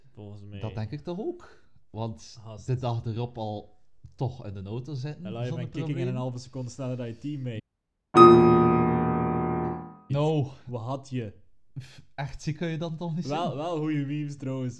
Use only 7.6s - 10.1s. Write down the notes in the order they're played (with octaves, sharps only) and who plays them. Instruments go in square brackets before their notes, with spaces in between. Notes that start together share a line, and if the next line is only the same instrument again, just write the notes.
[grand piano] E1 A#2 D#6